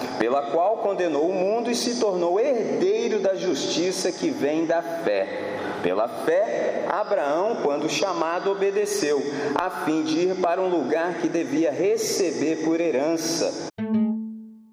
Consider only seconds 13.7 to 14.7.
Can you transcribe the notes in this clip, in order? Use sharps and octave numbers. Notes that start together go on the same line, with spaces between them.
A3
G#3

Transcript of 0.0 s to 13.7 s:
pela qual condenou o mundo e se tornou herdeiro da justiça que vem da fé. Pela fé, Abraão, quando chamado, obedeceu, a fim de ir para um lugar que devia receber por herança,